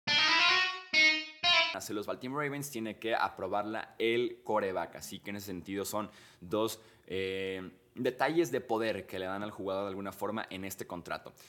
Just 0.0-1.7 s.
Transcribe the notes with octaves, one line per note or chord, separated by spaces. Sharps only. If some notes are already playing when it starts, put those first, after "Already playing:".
D4
D#4
E4
F4
F#4
D#4
F4
E4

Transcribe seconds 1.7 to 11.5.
hacer los Baltimore Ravens tiene que aprobarla el coreback. Así que en ese sentido son dos eh, detalles de poder que le dan al jugador de alguna forma en este contrato.